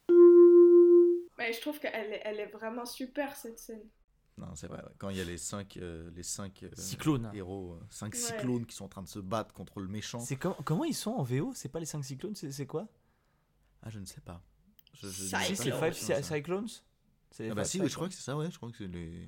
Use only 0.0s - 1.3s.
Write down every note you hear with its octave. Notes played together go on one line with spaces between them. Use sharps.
F4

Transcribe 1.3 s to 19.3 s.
Mais je trouve qu'elle est, elle est vraiment super, cette scène. Non, c'est vrai, quand il y a les 5 les cinq, euh, Cyclones. héros, 5 Ouais. cyclones qui sont en train de se battre contre le méchant. C'est com- comment ils sont en VO C'est pas les 5 cyclones, c'est quoi? Ah, je ne sais pas. Je, je- Cyclones. c'est Five Cy- ça. Cyclones C'est Ah bah si, oui, je crois que c'est ça, ouais, je crois que c'est les...